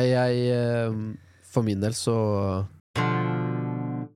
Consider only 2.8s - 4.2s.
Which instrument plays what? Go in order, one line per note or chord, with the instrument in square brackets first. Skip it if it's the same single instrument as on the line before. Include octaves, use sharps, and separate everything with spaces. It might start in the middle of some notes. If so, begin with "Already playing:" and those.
[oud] B2 D3 F3